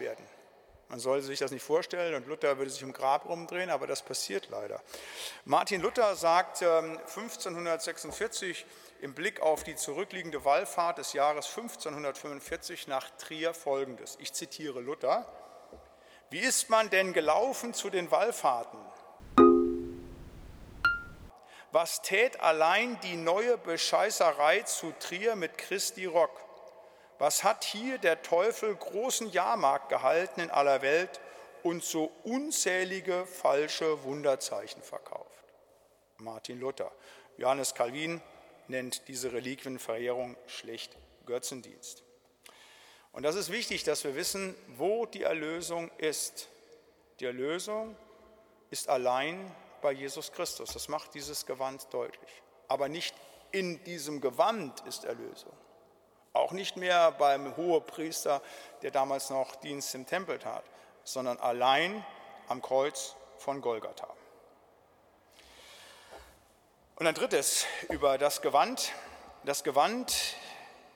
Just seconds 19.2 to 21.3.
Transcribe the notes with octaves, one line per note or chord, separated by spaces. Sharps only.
C4 F4 G#4 D#6
F6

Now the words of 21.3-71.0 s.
Was tät allein die neue Bescheißerei zu Trier mit Christi Rock? Was hat hier der Teufel großen Jahrmarkt gehalten in aller Welt und so unzählige falsche Wunderzeichen verkauft? Martin Luther. Johannes Calvin nennt diese Reliquienverehrung schlecht Götzendienst. Und das ist wichtig, dass wir wissen, wo die Erlösung ist. Die Erlösung ist allein bei Jesus Christus. Das macht dieses Gewand deutlich. Aber nicht in diesem Gewand ist Erlösung. Auch nicht mehr beim Hohepriester, der damals noch Dienst im Tempel tat, sondern allein am Kreuz von Golgatha. Und ein drittes über das Gewand. Das Gewand